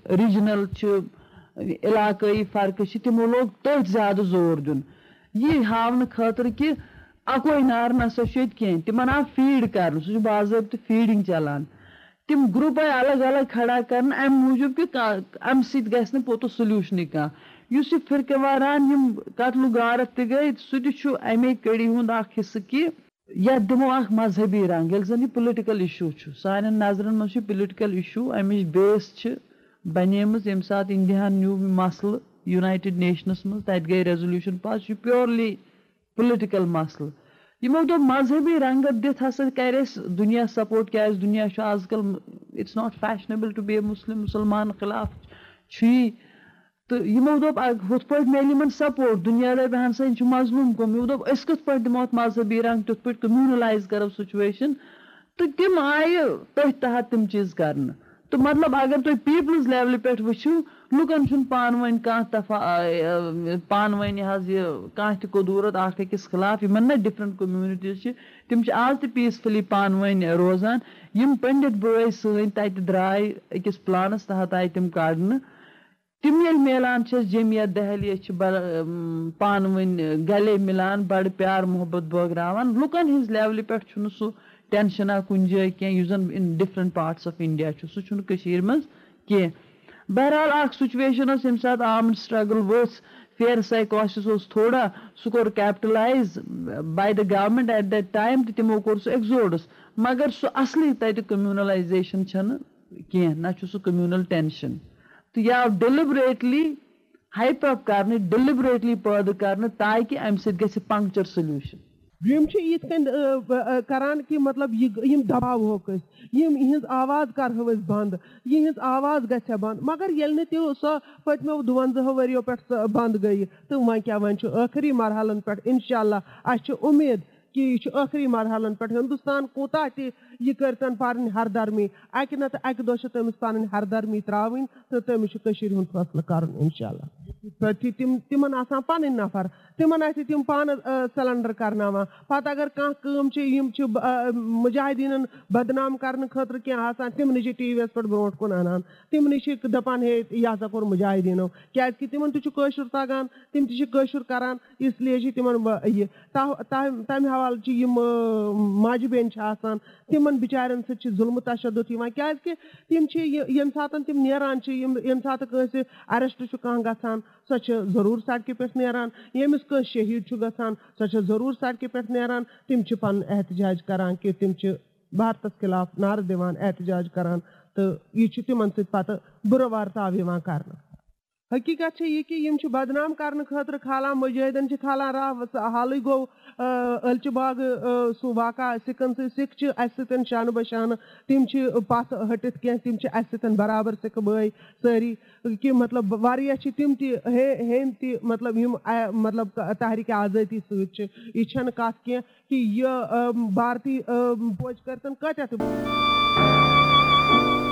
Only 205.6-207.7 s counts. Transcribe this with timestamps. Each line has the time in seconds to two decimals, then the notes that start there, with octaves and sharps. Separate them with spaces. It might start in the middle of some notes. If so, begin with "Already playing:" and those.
Already playing: B2 A3 D4 F4 A4
205.89 D6
206.36 D2 D3 F3 G#3 C4
207.29 B2 B3 D4 F4 A4